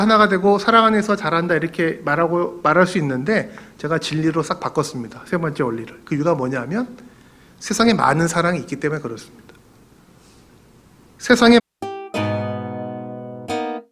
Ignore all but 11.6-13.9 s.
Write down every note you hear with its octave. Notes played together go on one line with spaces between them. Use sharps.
G4
G#2 B2 B3 D#4 B4 D#5
A#3 B3 D#4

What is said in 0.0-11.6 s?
하나가 되고 사랑 안에서 자란다 이렇게 말하고 말할 수 있는데 제가 진리로 싹 바꿨습니다. 세 번째 원리를. 그 이유가 뭐냐면 세상에 많은 사랑이 있기 때문에 그렇습니다. 세상에